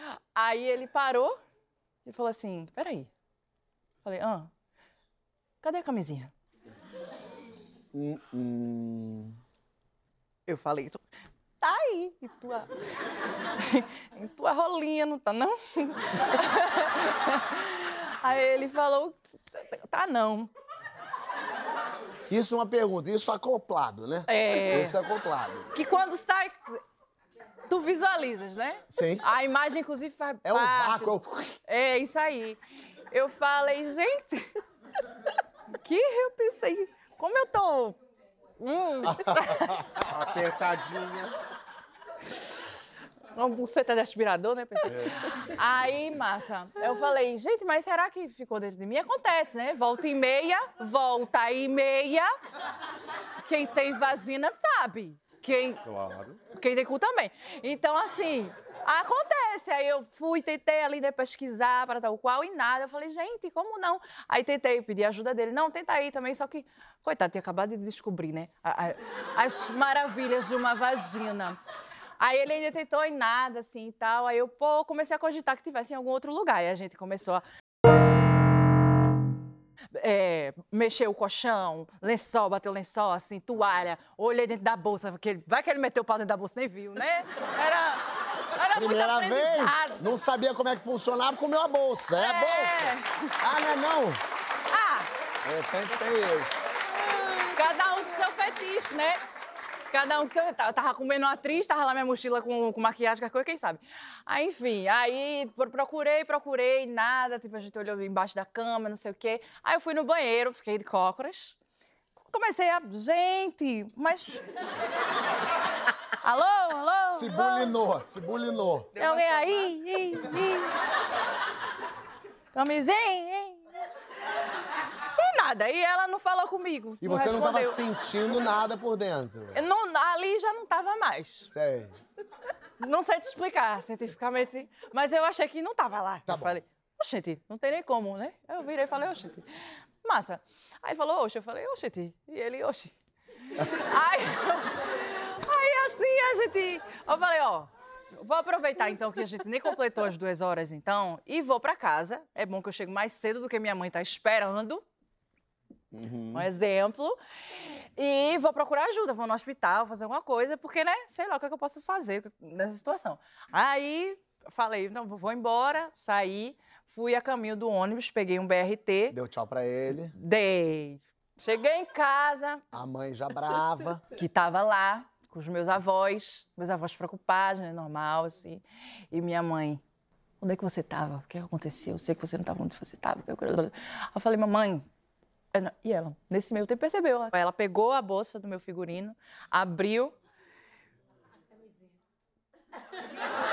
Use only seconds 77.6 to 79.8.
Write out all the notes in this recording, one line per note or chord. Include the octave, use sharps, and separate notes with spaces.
F1 C3 F3 G#3 A#4 D#5 F5